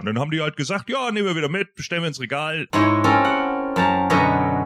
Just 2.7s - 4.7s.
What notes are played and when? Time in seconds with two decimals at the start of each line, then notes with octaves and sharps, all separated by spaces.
2.73 G#2 G#3 E4 C#5
3.04 C4 C#4 A4 A#4
3.25 F#5
3.76 F#2 A5 A#5
4.10 F#2 B2 D3 B4 C#5 D#5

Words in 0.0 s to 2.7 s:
Und dann haben die halt gesagt, ja, nehmen wir wieder mit, bestellen wir ins Regal,